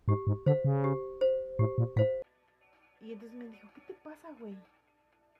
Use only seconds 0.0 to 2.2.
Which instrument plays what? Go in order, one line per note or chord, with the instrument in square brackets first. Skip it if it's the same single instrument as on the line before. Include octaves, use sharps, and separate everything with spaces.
[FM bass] G#2 [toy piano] G4
[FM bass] G#2
[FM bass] D3 [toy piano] C5 F5
[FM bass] C#3
[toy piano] G4
C5 F5
[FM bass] A2 [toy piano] G4
[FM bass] A#2
[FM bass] A2 [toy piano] C5 F5